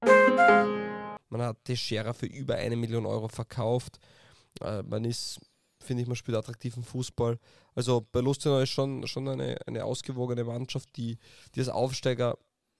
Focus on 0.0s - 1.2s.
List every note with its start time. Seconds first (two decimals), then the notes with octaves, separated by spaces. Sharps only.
0.02 A#3
0.06 G#3 C5
0.27 C4
0.38 F5
0.48 G#3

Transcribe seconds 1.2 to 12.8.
Man hat Teixeira für über eine Million Euro verkauft. Äh, man ist, finde ich, man spielt attraktiven Fußball. Also bei Lustenau ist schon, schon eine, eine ausgewogene Mannschaft, die, die als Aufsteiger